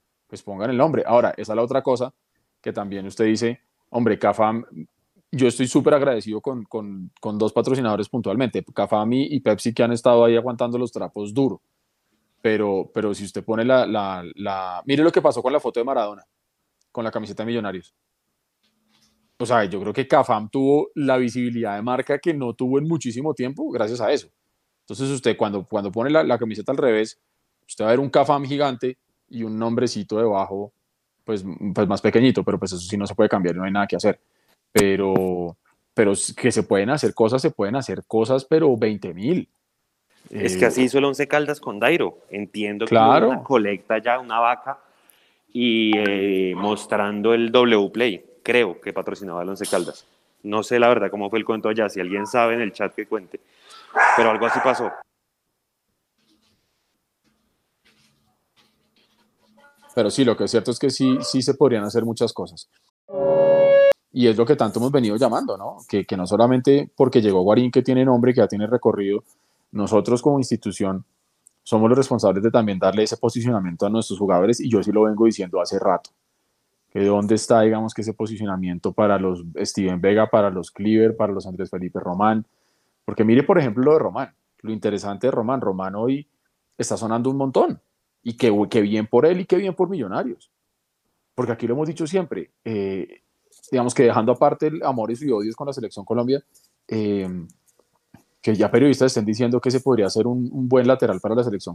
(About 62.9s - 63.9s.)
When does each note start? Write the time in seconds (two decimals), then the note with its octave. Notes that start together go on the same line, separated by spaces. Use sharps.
63.11 D#2 C#3 G3 C#5